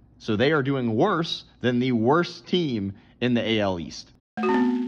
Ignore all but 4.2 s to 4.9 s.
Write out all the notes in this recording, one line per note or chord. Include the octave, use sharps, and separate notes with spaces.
A3
F#4
C4
B3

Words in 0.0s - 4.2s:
So they are doing worse than the worst team in the AL East.